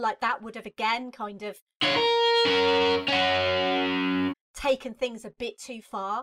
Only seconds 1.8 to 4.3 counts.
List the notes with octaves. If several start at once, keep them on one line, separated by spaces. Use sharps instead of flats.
D3 C#5
A#4
C#4 A#4
C#4 F#4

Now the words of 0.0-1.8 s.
like that would have again kind of